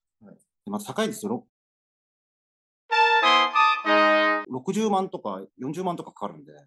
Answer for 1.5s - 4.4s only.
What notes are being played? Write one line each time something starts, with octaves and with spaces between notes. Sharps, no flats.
A#4 A5
B3 E4 C5 G#5 C6 D#6
A5 D6 D#6
G#3 D#4 D#5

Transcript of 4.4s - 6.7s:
60万とか40万とかかかるんで。